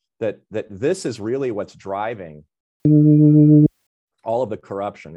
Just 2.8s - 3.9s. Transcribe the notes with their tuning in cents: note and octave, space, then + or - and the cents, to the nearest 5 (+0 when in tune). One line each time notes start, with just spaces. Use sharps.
D3 +40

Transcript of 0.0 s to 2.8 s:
that, that this is really what's driving